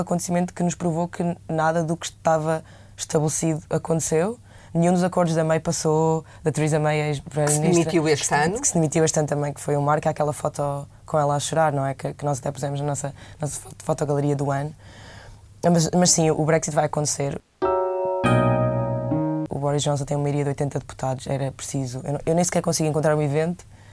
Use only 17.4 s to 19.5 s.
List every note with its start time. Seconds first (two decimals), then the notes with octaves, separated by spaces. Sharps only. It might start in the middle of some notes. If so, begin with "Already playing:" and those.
17.62 F#4 G4 C#5 E5 A#5 E6
18.24 B1 A#2 D#5 G5 G#5
19.11 D#3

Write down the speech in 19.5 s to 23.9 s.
O Boris Johnson tem uma maioria de 80 deputados, era preciso. Eu, eu nem sequer consigo encontrar um evento